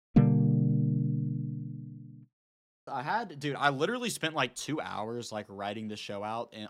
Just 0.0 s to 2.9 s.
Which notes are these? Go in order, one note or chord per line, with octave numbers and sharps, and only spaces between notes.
B2 D3 G3 A#3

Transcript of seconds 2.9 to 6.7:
I had, dude, I literally spent like two hours like writing the show out in,